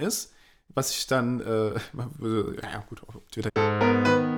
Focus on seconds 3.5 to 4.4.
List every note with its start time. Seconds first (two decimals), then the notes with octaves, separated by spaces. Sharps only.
3.56 G#2 A4
3.81 B3 A#4
4.05 D#3 B4